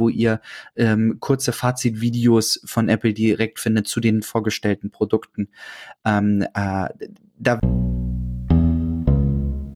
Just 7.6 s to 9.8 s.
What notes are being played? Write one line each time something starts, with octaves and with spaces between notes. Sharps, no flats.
B1
E2
C#2